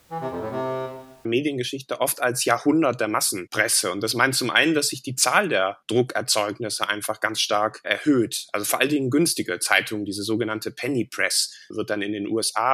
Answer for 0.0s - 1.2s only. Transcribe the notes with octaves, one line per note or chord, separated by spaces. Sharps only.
E3
C3
F2
A2
C3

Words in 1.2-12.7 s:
Mediengeschichte oft als Jahrhundert der Massenpresse. Und das meint zum einen, dass sich die Zahl der Druckerzeugnisse einfach ganz stark erhöht. Also vor allen Dingen günstige Zeitungen, diese sogenannte Penny Press, wird dann in den USA,